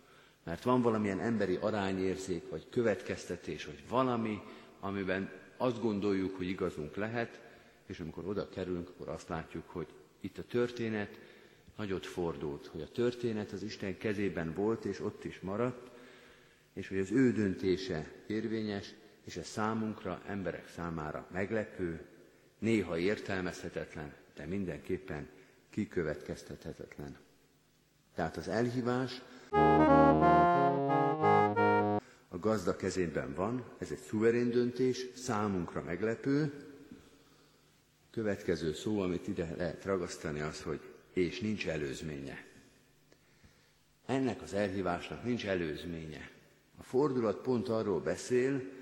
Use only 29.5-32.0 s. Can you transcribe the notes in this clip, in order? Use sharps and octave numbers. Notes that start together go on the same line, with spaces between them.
D#2 G#4
D#4
D#2 C#4
F3 F4
C#3
D#3 G#4
G#2 G#4
G#2 A#4